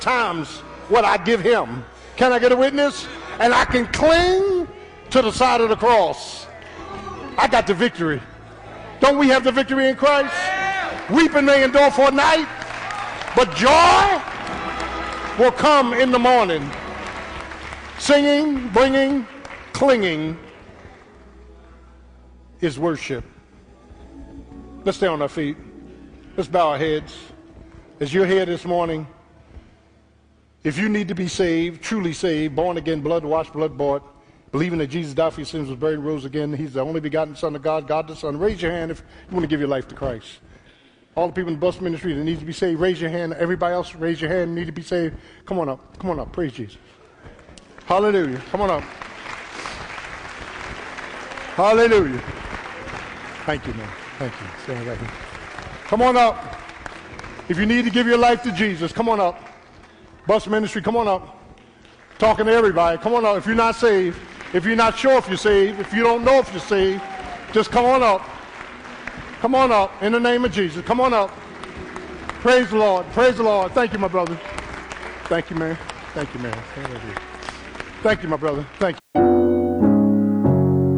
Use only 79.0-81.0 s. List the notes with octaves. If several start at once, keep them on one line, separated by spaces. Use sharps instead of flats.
F2 F3 B3 D4 F#5
G#2 G#3 C#4
F#2 C#3 F#3 C#4